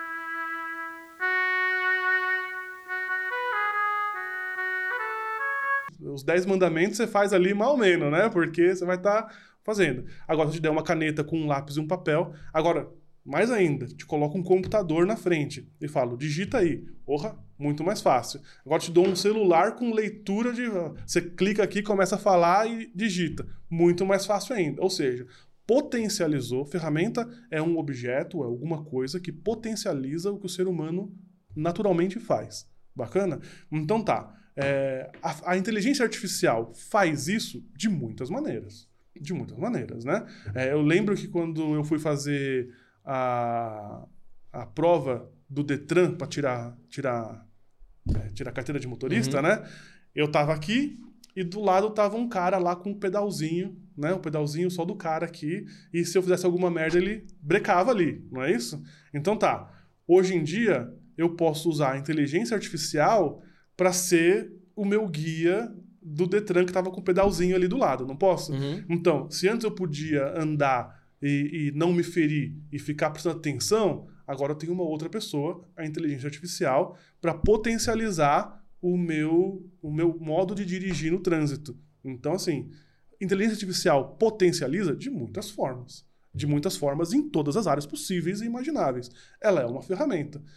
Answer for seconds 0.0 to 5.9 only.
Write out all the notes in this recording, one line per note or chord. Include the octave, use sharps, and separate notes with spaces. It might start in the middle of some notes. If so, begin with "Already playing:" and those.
Already playing: E4
F#4
F#4
F#4
B4
G#4
G#4
F#4
F#4
B4
A4
C#5
C#5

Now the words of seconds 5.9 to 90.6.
Os dez mandamentos você faz ali mal ou menos, né? Porque você vai estar tá fazendo. Agora, se eu te der uma caneta com um lápis e um papel. Agora, mais ainda, te coloco um computador na frente e falo, digita aí. Porra, muito mais fácil. Agora te dou um celular com leitura de. Você clica aqui, começa a falar e digita. Muito mais fácil ainda. Ou seja, potencializou. Ferramenta é um objeto, é alguma coisa que potencializa o que o ser humano naturalmente faz. Bacana? Então tá. É, a, a, inteligência artificial faz isso de muitas maneiras. De muitas maneiras, né? É, eu lembro que quando eu fui fazer a, a prova do Detran para tirar, tirar, é, tirar carteira de motorista, uhum. né? Eu tava aqui e do lado tava um cara lá com um pedalzinho, né? O um pedalzinho só do cara aqui. E se eu fizesse alguma merda, ele brecava ali, não é isso? Então tá. Hoje em dia, eu posso usar a inteligência artificial para ser o meu guia do Detran que estava com o pedalzinho ali do lado, não posso? Uhum. Então, se antes eu podia andar e, e, não me ferir e ficar prestando atenção, agora eu tenho uma outra pessoa, a inteligência artificial, para potencializar o meu, o meu modo de dirigir no trânsito. Então, assim, inteligência artificial potencializa de muitas formas de muitas formas em todas as áreas possíveis e imagináveis. Ela é uma ferramenta.